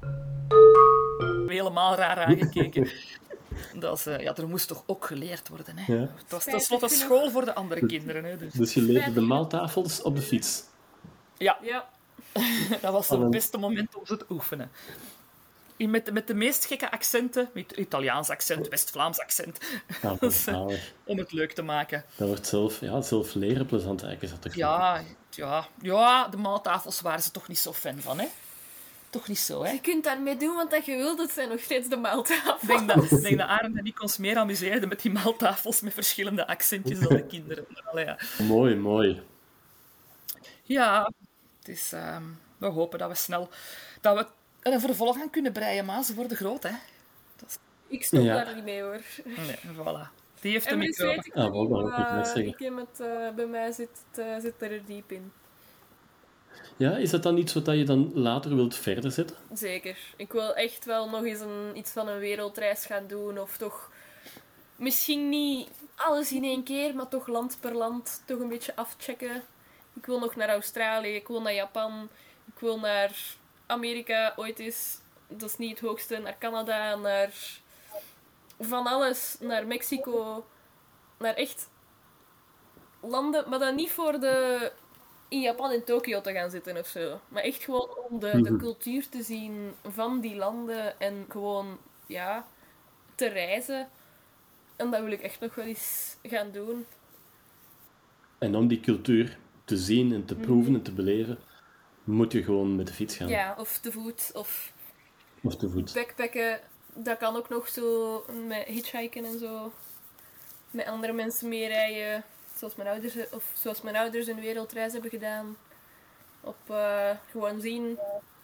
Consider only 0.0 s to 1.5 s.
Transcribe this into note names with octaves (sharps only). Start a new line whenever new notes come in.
C#3
A4 D#6
C#6 D#6
B2 F4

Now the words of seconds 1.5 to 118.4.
we helemaal raar aangekeken. Dat is, eh, ja, er moest toch ook geleerd worden, hè. Ja. Het was tenslotte school voor de andere kinderen, hè. Dus, Dus je leerde de maaltafels op de fiets. Ja, Ja. dat was het beste moment om ze te oefenen. In met, de- met de meest gekke accenten, met Italiaans accent, West-Vlaams accent, Ja, eh, om het leuk te maken. Dat wordt zelf, ja, zelf leren plezant eigenlijk. Is dat toch Ja, ja, ja, de maaltafels waren ze toch niet zo fan van, hè. Toch niet zo, hè. Je kunt daarmee doen wat dat je wilt, het zijn nog steeds de maaltafel. Ik denk dat, denk dat Arend en ik ons meer amuseerden met die maaltafels met verschillende accentjes dan de kinderen. Maar allee, ja. Mooi, mooi. ja, het is, ehm, we hopen dat we snel dat we er een vervolg aan kunnen breien, maar ze worden groot, hè. Ik stop Ja. daar niet mee hoor. Nee, voilà. Die heeft de En dus micro. weet ik Ah, wel, niet, dat ik ik heb het, eh, bij mij zit, het, eh, zit er diep in. Ja, is dat dan iets wat je dan later wilt verder zetten? Zeker. Ik wil echt wel nog eens een, iets van een wereldreis gaan doen. Of toch misschien niet alles in één keer, maar toch land per land toch een beetje afchecken. Ik wil nog naar Australië, ik wil naar Japan, ik wil naar Amerika ooit eens. Dat is niet het hoogste. Naar Canada, naar van alles. Naar Mexico. Naar echt landen, maar dan niet voor de in Japan en Tokio te gaan zitten of zo. Maar echt gewoon om de, de cultuur te zien van die landen en gewoon, ja, te reizen. En dat wil ik echt nog wel eens gaan doen. En om die cultuur te zien en te proeven en te beleven, moet je gewoon met de fiets gaan. Ja, of te voet, of Of te voet. backpacken. Dat kan ook nog zo met hitchhiken en zo. Met andere mensen meerijden. Zoals mijn ouders, of zoals mijn ouders een wereldreis hebben gedaan. Op eh, gewoon zien.